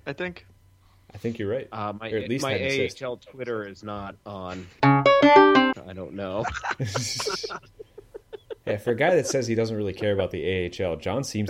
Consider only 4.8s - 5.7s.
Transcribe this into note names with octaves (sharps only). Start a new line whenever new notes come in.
C#3
C#5
D4
G4
C4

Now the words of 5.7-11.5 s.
I don't know. yeah, for a guy that says he doesn't really care about the AHL, John seems